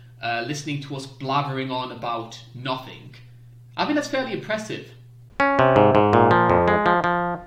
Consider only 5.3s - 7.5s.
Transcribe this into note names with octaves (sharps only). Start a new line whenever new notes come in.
C#4
C3
G#2
G#2
A#2
F3
F2
G#3
F3
F3